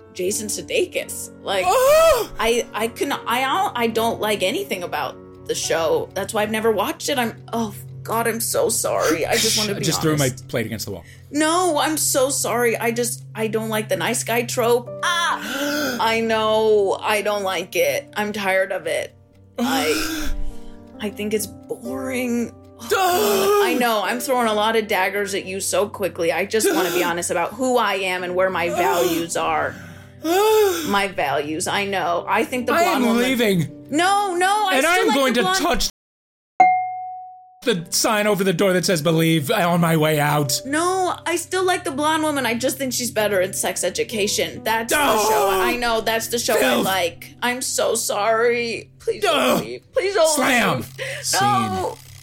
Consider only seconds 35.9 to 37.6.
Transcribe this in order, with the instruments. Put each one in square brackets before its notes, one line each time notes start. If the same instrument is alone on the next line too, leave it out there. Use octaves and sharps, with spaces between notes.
[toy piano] F#5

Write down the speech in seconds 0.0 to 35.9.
Jason Sudeikis. Like, Oh! I I can I don't I don't like anything about the show. That's why I've never watched it. I'm oh God, I'm so sorry. I just want to I be just threw my plate against the wall. No, I'm so sorry. I just I don't like the nice guy trope. Ah, I know. I don't like it. I'm tired of it. I I think it's boring. I know. I'm throwing a lot of daggers at you so quickly. I just want to be honest about who I am and where my values are. My values. I know. I think the blonde I am woman. leaving, No, no. I and still I'm like going the to touch